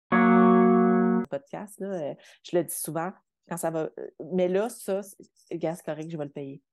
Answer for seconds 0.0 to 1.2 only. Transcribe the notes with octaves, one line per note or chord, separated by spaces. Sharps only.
F#3 A#3 C#5